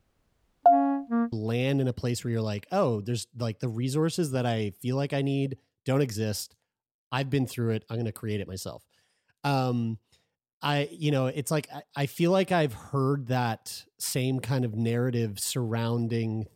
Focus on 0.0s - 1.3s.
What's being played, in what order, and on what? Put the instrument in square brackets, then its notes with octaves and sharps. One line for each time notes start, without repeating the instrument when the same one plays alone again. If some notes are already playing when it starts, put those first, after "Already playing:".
[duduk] C#4 [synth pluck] F5
[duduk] A#3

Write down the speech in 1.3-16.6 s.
land in a place where you're like oh there's like the resources that i feel like i need don't exist. I've been through it. I'm going to create it myself um i you know it's like I, I feel like i've heard that same kind of narrative surrounding